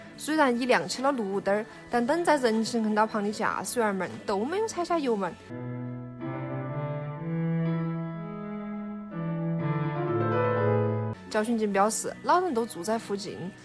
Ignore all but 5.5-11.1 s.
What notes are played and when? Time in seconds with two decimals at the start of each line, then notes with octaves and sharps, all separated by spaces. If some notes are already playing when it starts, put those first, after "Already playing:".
Already playing: B2 E4
6.20 C3 E4
6.33 D4
6.60 D4
6.69 D3
7.17 E3
7.65 E4
8.14 G#3
9.10 E3 D4
9.59 D3 E4
9.84 E4
9.95 D4 F4
10.07 A2 F4 A4
10.20 A4 C5
10.31 B4 D5
10.44 A4 C5
10.56 A2 G#4 B4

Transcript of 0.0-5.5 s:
虽然已亮起了路灯，但等在人行横道旁的驾驶员们都没有踩下油门。